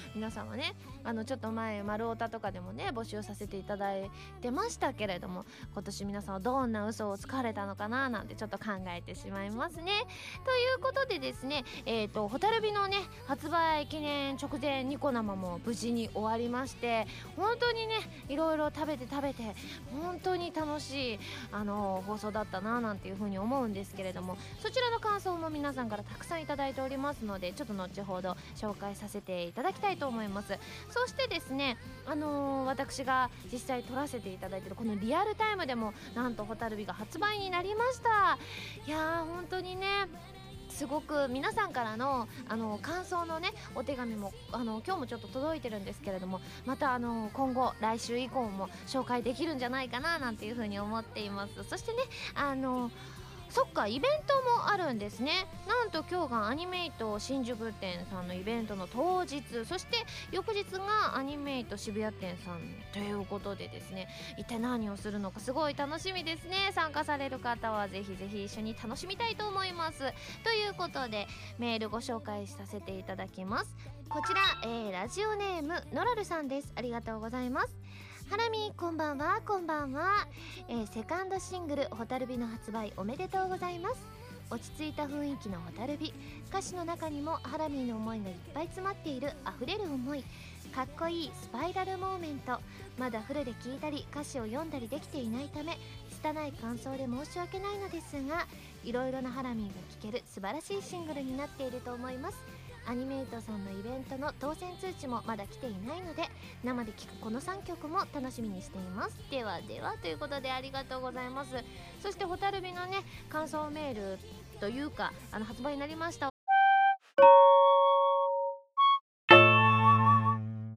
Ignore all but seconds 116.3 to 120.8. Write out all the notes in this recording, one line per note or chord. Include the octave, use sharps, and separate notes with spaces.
G5
C#5 A#5 C#6
C#6
A2 F4 A4 C#5 D#5 C#6